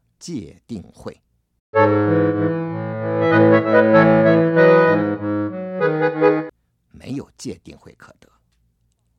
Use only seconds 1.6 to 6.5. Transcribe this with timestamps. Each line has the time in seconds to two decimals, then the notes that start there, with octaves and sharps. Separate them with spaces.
1.75 G#2 A4 C#5
2.07 E3
2.38 E3
2.69 A2
3.01 E3
3.21 E5
3.31 A2 B4 D#5
3.52 C#5 E5
3.62 A2 E5
3.73 B4 D#5
3.93 E3 A4 C#5
4.25 E3 C#5 E5
4.56 F#3 B4 D#5
4.87 G#2
5.18 G#2
5.50 F#3
5.80 D#3 G#4 B4
6.01 G#4 B4
6.12 D#3
6.21 G#4 B4